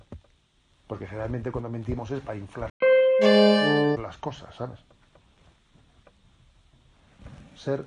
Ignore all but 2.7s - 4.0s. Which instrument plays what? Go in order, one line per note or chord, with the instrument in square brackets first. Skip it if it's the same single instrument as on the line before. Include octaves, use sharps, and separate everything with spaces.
[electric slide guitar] C5
[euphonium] G#3 [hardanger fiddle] D5
[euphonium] D3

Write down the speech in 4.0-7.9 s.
las cosas, ¿sabes? Ser